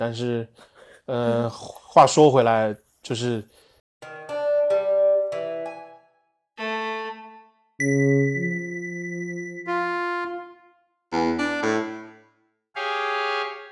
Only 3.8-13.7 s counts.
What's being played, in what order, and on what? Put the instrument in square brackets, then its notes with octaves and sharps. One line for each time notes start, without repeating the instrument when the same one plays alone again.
[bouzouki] D#3
D4
G3
E3
G#5
[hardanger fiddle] A3
[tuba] C#3 [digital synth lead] B6
[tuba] F3
[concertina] F4
[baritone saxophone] E2
D4
A2
[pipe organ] G4 G#4 C#5 F5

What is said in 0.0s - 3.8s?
但是，呃，话说回来，就是，